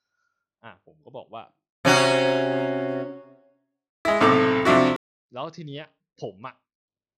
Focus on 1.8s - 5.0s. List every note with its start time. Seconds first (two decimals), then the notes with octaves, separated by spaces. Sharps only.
1.85 C3 C#4 F#4
4.05 G#3 E4
4.21 B1 A2 C3 A4 D6
4.65 C3 F3 D4 E4 F#4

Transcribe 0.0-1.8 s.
อ่าผมก็บอกว่า